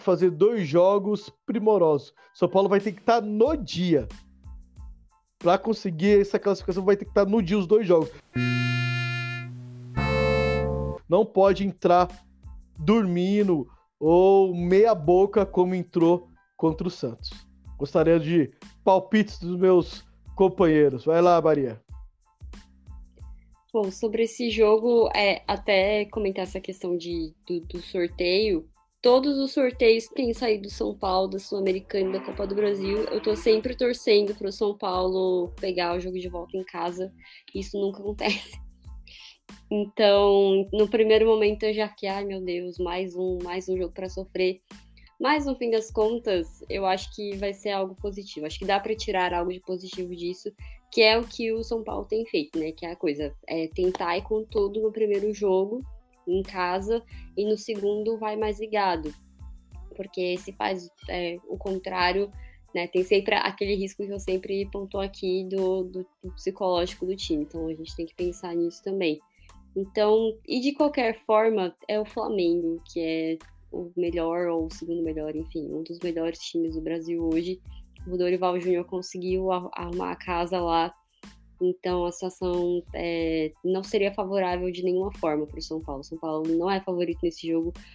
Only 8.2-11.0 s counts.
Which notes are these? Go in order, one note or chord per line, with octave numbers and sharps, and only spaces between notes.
B2 F4
C#2 F3 F#3 A3 A4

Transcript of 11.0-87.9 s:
Não pode entrar dormindo ou meia boca como entrou contra o Santos. Gostaria de palpites dos meus companheiros. Vai lá, Maria. Bom, sobre esse jogo, é, até comentar essa questão de, do, do sorteio, todos os sorteios que têm saído do São Paulo, da Sul-Americana e da Copa do Brasil, eu tô sempre torcendo pro São Paulo pegar o jogo de volta em casa. Isso nunca acontece. Então, no primeiro momento eu já fiquei, ai meu Deus, mais um, mais um jogo para sofrer. Mas no fim das contas, eu acho que vai ser algo positivo. Acho que dá para tirar algo de positivo disso, que é o que o São Paulo tem feito, né? Que é a coisa, é tentar ir com tudo no primeiro jogo em casa e no segundo vai mais ligado. Porque se faz é, o contrário, né? Tem sempre aquele risco que eu sempre pontou aqui do, do, do psicológico do time. Então a gente tem que pensar nisso também. Então, e de qualquer forma, é o Flamengo, que é o melhor ou o segundo melhor, enfim, um dos melhores times do Brasil hoje. O Dorival Júnior conseguiu arrumar a casa lá, então a situação é, não seria favorável de nenhuma forma para o São Paulo. São Paulo não é favorito nesse jogo.